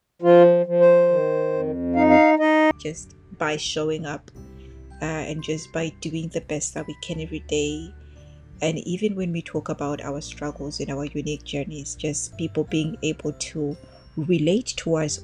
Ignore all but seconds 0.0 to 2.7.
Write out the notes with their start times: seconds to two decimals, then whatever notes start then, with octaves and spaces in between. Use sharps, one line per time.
0.22 F3 F4
0.66 F3
0.80 C5
1.09 D#3
1.53 F2
1.96 D#4 F5
2.10 F5
2.39 D#4 D#5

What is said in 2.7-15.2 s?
just by showing up uh, and just by doing the best that we can every day. And even when we talk about our struggles and our unique journeys, just people being able to relate to us